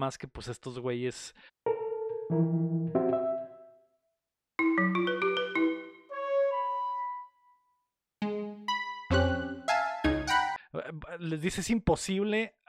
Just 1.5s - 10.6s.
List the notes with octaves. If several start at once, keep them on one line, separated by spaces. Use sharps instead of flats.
A4 A#4
E3 F3 E4 A#4
C4 F#4 G4 E5
E5
E4
F#3
F4
B4
G4
B4
E4
C#5
B5
G#3
B5
F2 C4 C#4 G4 F#6
E5 F5 G#5 A5
C#2 D#4 G#6
F#5 G5 A#5 B5 F#6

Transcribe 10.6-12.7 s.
eh, les dice es imposible.